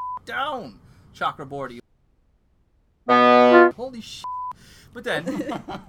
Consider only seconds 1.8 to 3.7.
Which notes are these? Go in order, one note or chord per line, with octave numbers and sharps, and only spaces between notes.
B2 B3
F4